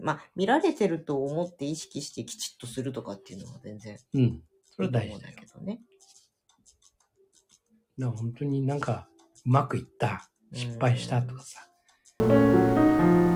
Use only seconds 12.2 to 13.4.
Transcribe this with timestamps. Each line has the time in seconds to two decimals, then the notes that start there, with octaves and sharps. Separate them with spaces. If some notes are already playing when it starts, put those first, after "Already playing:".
Already playing: A#2 F#3 A3
12.30 C#4
12.53 F#3
12.77 D#4
12.99 F3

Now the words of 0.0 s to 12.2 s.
まあ、見られてると思って意識してきちっとするとかっていうのは全然うん。それはい大事だよ。だけどね。だから本当になんか、うまくいった、失敗したとかさ。